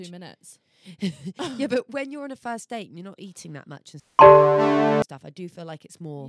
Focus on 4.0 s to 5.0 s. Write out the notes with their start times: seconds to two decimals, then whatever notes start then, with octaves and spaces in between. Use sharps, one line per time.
4.19 D3 G4 D5 A5 C6
4.57 A3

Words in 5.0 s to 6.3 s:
stuff, I do feel like it's more.